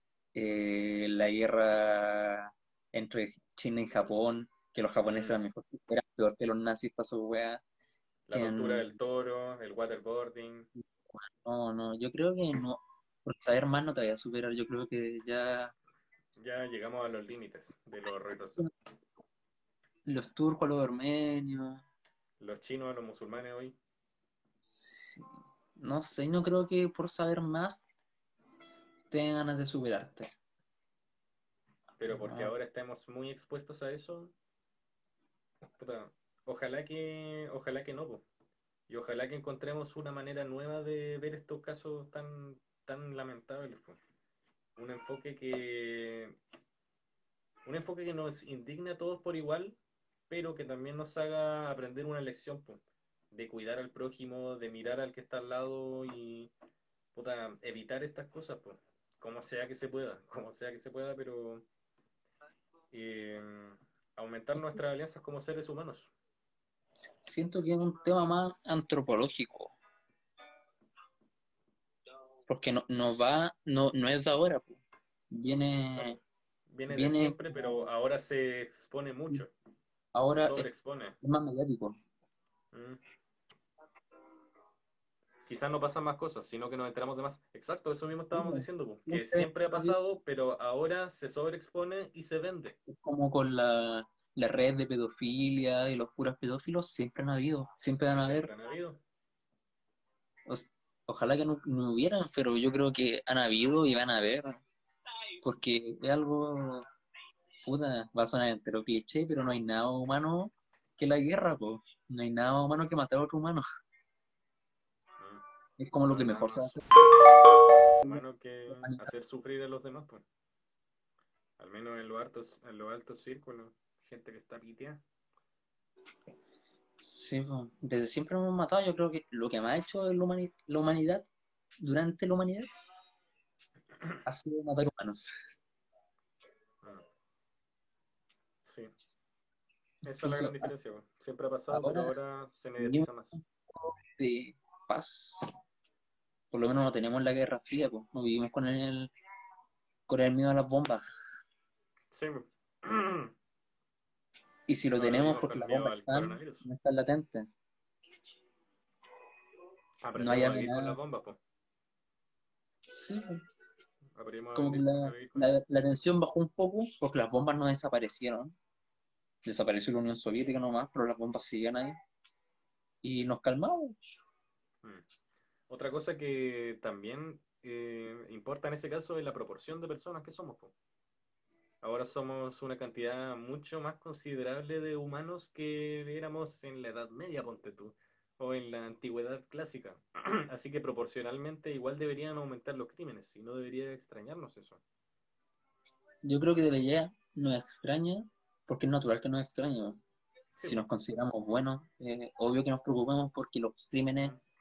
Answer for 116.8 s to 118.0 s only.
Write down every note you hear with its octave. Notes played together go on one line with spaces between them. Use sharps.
C6
A#4 C#6
D6
D5
F#5 D6
A#4 C#6
D5 F#5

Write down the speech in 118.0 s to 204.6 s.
humano que hacer sufrir a los demás, pues. Al menos en los altos, en los altos círculos, gente que está piteada. Sí. Desde siempre hemos matado. Yo creo que lo que más ha hecho la humani- la humanidad durante la humanidad ha sido matar humanos. Mm. Sí. Esa es la gran diferencia. Siempre ha pasado, ahora- pero ahora se mediatiza más. de paz. Por lo menos no tenemos la Guerra Fría, pues. No vivimos con el, con el miedo a las bombas. Sí. Y si lo tenemos porque al están, coronavirus. no están latentes. Aprendemos hay a vivir con las bombas, po. Sí, pues. Como que la, la, la tensión bajó un poco porque las bombas no desaparecieron. Desapareció la Unión Soviética nomás, pero las bombas siguen ahí. Y nos calmamos. Mm. Otra cosa que también eh, importa en ese caso es la proporción de personas que somos. po. Ahora somos una cantidad mucho más considerable de humanos que éramos en la Edad Media, ponte tú, o en la Antigüedad clásica. Así que proporcionalmente igual deberían aumentar los crímenes y no debería extrañarnos eso. Yo creo que debería nos extraña, porque es natural que nos extrañe. Sí. Si nos consideramos buenos, eh, obvio que nos preocupemos porque los crímenes